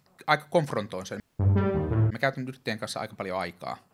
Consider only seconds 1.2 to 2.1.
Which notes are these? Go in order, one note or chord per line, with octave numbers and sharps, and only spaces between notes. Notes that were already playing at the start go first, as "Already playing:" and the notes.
G2
G3
D#2
A2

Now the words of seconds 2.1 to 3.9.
Mä käytän yrittäjän kanssa aika paljon aikaa